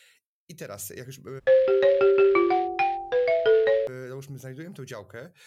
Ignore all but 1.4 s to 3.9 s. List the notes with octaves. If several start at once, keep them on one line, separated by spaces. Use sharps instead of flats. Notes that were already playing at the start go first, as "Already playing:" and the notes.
C5
G4
C#5
G4
G4
F4
F#5
G5
B4
E5
A4
C#5